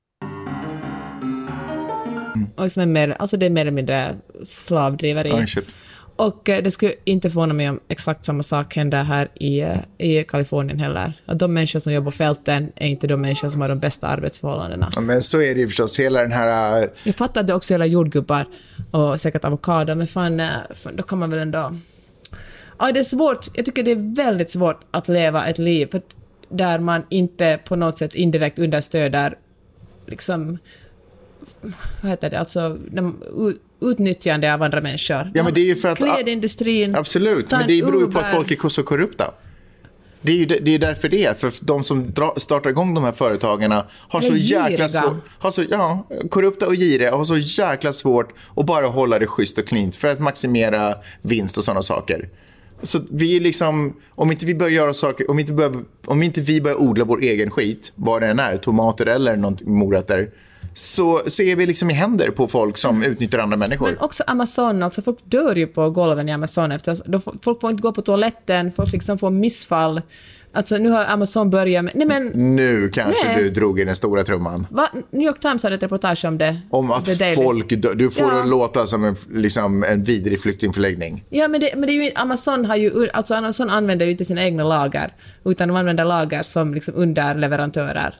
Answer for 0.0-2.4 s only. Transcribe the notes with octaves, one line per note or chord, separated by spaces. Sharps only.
G2
C#2
D#3
C#2
C3
D#2
D#4
A4
A#3
F6